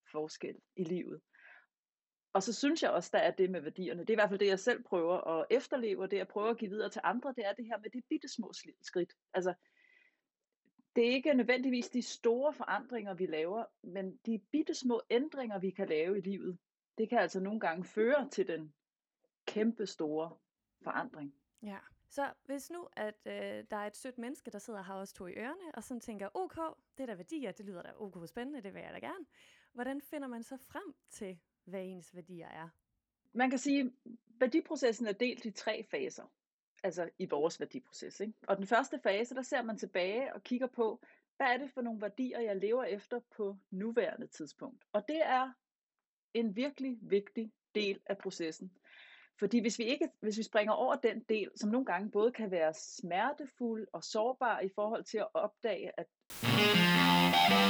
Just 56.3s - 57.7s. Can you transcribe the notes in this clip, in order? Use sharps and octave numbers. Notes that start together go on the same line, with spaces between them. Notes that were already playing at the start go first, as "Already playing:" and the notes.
A#2 C#3
G#3
F3
F2
F5 G5
G3 B4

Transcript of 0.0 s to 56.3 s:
forskel i livet. Og så synes jeg også, der er det med værdierne. Det er i hvert fald det, jeg selv prøver at efterleve, og det jeg prøver at give videre til andre, det er det her med de bitte små skridt. Altså, det er ikke nødvendigvis de store forandringer, vi laver, men de bitte små ændringer, vi kan lave i livet, det kan altså nogle gange føre til den kæmpe store forandring. Ja, så hvis nu, at øh, der er et sødt menneske, der sidder og har også to i ørerne, og sådan tænker, ok, det der værdier, det lyder da ok spændende, det vil jeg da gerne. Hvordan finder man så frem til, hvad ens værdier er? Man kan sige, at værdiprocessen er delt i tre faser, altså i vores værdiproces. Ikke? Og den første fase, der ser man tilbage og kigger på, hvad er det for nogle værdier, jeg lever efter på nuværende tidspunkt. Og det er en virkelig vigtig del af processen. Fordi hvis vi, ikke, hvis vi springer over den del, som nogle gange både kan være smertefuld og sårbar i forhold til at opdage, at